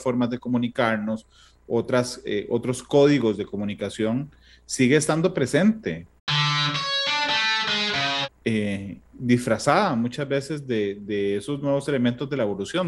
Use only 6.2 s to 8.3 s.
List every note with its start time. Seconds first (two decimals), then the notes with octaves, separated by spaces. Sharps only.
6.29 D3
6.75 C#5
7.07 D4
7.29 A3
7.68 G#3
7.94 C#3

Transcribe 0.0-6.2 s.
formas de comunicarnos, otras, eh, otros códigos de comunicación, sigue estando presente,